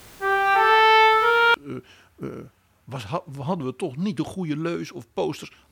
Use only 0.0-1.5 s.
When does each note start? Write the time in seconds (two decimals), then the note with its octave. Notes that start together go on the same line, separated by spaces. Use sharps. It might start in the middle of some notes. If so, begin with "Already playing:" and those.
0.22 G4
0.55 A4
1.23 A#4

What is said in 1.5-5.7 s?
Eh, eh, was, ha- hadden we toch niet de goede leus of posters?